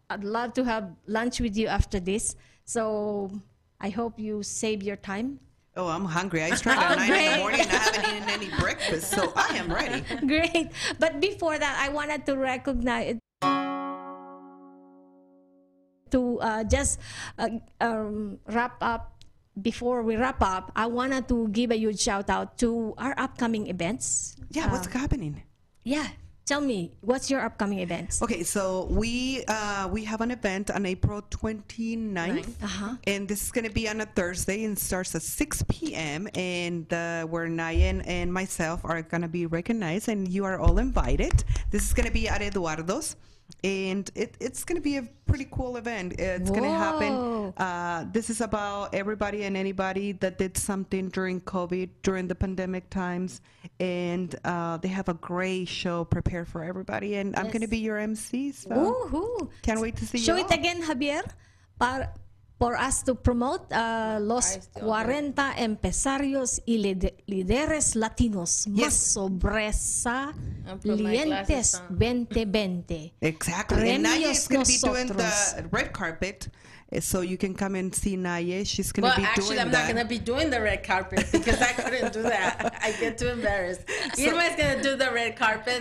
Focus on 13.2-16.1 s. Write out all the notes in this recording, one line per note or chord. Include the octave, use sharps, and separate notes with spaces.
F#3 C#4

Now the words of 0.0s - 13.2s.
i'd love to have lunch with you after this so i hope you save your time Oh, I'm hungry. I started Oh, at 9 in the morning and I haven't eaten any breakfast, so I am ready. Great. But before that, I wanted to recognize,